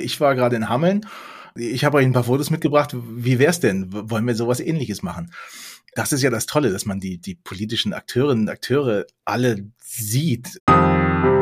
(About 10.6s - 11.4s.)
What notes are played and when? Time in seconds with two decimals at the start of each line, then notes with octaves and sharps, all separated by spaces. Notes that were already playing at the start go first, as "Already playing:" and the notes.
10.68 F2 D#3 G3 D#6
11.23 C3 G3